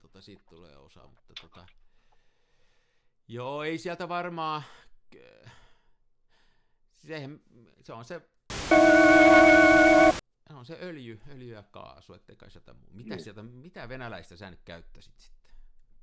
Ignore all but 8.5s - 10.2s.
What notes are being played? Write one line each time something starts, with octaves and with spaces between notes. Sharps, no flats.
D#4 E4 F#5 C#6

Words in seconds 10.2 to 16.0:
se on se öljy, öljy ja kaasu, ettei kai sieltä muu. Mitä, niin. sieltä, mitä venäläistä sä nyt käyttäisit sitten?